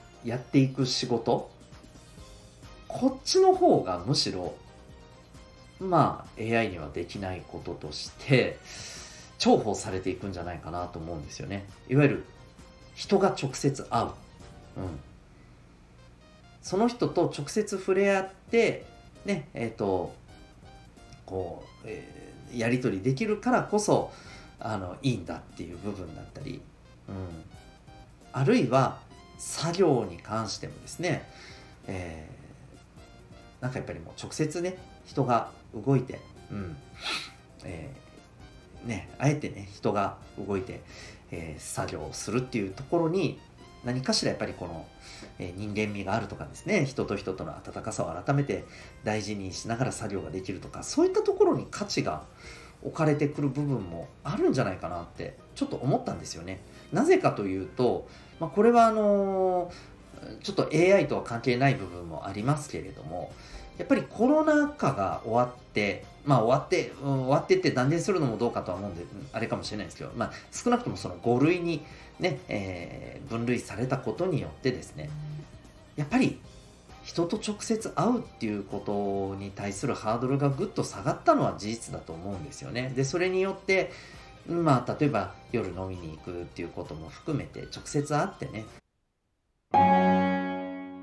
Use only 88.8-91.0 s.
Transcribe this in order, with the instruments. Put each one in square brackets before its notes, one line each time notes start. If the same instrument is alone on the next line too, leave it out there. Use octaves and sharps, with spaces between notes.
[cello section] F#2 C#4 [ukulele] G#5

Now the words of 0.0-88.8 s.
やっていく仕事。こっちの方がむしろ まあ AI にはできないこととして 重宝されていくんじゃないかなと思うんですよね。いわゆる人が直接会う、うん、その人と直接触れ合ってねえっ、ー、とこう、えー、やり取りできるからこそあのいいんだっていう部分だったり、うん、あるいは作業に関してもですね、えー、なんかやっぱりもう直接ね人が動いて、うん。えー、ね、あえてね人が動いて、えー、作業をするっていうところに何かしらやっぱりこの、え人間味があるとかですね人と人との温かさを改めて大事にしながら作業ができるとかそういったところに価値が置かれてくる部分もあるんじゃないかなってちょっと思ったんですよね。なぜかというと、まあ、これはあのー、ちょっと AI とは関係ない部分もありますけれども やっぱりコロナ禍が終わってまあ終わって、うん、終わってって断念するのもどうかとは思うんであれかもしれないですけど、まあ、少なくともその5類に ね、えー、分類されたことによってですねやっぱり人と直接会うっていうことに対するハードルがぐっと下がったのは事実だと思うんですよね。で、それによって、まあ、例えば夜飲みに行くっていうことも含めて、直接会ってね、